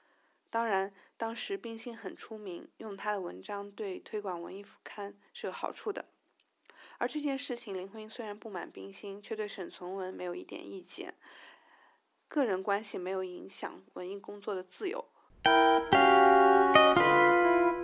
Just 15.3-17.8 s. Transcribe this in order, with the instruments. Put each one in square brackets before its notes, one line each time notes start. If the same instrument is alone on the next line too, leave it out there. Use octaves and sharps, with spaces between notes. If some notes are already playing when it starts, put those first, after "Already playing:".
[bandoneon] E4 A#4 [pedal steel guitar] G5
[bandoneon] C#4 F#4 [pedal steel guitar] G4 F5
[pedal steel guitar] D#5
[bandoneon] D3 C6 [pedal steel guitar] F4 B4
[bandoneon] E4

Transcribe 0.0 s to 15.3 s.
当然，当时冰心很出名，用他的文章对推广文艺副刊是有好处的。而这件事情，林徽因虽然不满冰心，却对沈从文没有一点意见。个人关系没有影响文艺工作的自由，